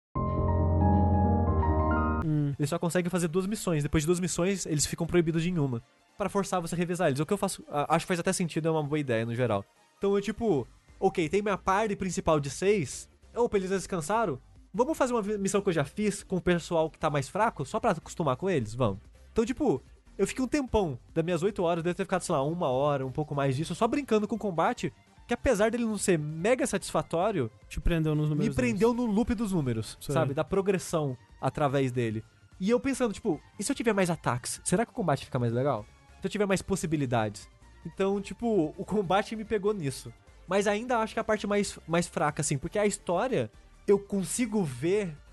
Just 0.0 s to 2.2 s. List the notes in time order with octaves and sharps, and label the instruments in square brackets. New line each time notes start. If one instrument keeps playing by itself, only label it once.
[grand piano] F1 C6
F1
A#5
D#3
G2 G#5
G2
G#5
A#3
D#2 C6
A#5
D#4
C6
A#3 F6
D#6